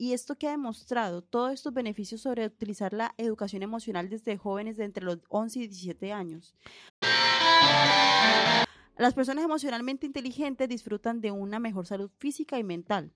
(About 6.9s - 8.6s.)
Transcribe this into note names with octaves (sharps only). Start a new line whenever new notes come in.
C5 A#5
E4
C#3 D4
B4 G5
G3 A3
E3 A#3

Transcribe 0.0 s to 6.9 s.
Y esto que ha demostrado todos estos beneficios sobre utilizar la educación emocional desde jóvenes de entre los 11 y 17 años.